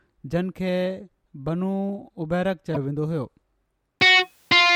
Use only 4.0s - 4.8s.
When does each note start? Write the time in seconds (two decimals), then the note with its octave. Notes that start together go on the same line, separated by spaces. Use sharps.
4.02 F#4
4.52 F4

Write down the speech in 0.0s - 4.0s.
जनखे बनू उबैरक चयो वेंदो हुयो